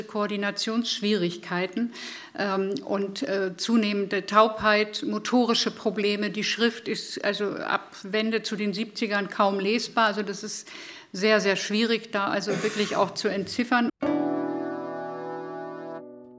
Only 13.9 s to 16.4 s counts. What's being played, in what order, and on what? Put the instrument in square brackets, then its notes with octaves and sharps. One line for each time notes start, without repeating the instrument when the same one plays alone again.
[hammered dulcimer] B2 [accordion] E3 [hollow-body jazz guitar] C#4 E4 [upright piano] D4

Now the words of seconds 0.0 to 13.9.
Koordinationsschwierigkeiten ähm, und äh, zunehmende Taubheit, motorische Probleme. Die Schrift ist also ab Wende zu den 70ern kaum lesbar. Also das ist sehr, sehr schwierig, da also wirklich auch zu entziffern.